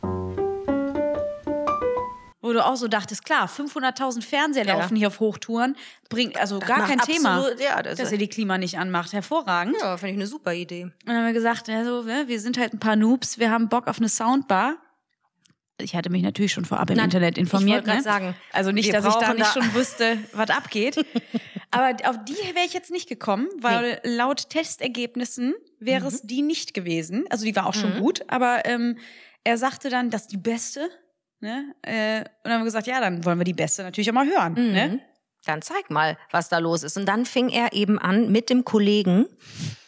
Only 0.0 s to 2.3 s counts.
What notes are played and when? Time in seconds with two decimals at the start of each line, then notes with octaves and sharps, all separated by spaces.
0.03 F#2
0.38 G4
0.68 C#4
0.95 D4
1.15 D5
1.47 D4
1.67 D6
1.81 B4
1.97 B5